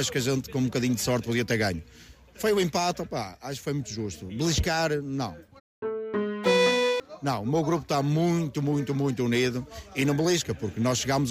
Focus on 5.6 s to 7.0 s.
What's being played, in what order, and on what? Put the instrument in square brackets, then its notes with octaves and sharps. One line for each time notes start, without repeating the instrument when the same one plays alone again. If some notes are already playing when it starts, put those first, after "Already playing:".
[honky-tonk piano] A3
G#3
[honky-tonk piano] F#3 [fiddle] B4
[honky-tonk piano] B3